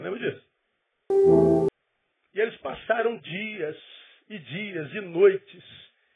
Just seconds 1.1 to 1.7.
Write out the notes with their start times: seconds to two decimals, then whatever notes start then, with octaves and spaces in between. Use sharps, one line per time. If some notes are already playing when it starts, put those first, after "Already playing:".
Already playing: G4
1.25 E2 C3 E3 A3